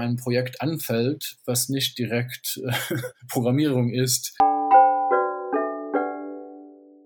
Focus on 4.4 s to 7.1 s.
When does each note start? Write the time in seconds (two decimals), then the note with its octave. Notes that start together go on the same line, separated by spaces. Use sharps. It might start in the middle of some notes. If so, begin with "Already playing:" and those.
Already playing: D4 A4 D5 G5 B5
4.71 C5 G5 B5
5.11 F#4 B4 D5
5.53 D4 A4 E5
5.94 D4 G4 B4 D5 F#5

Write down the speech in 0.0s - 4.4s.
einem Projekt anfällt, was nicht direkt äh, Programmierung ist,